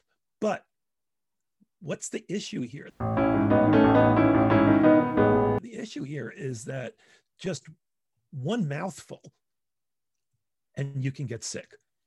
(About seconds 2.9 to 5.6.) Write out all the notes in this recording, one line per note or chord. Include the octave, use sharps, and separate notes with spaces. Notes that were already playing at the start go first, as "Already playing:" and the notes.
A1
A1 C#4 E4
G#2
A1 B3 D#4
D#3
A3 C#4
A1
B3 D#4
A1
D#3 C#4 E4
A1
G#2 C#4 E4
D#3
D#3 B3 D#4
D#3
A1 G#3 B3
A1